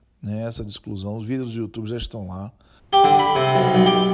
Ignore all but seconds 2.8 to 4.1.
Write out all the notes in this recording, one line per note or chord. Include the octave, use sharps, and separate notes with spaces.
G4
D3
B5
C3
B1
B1
G4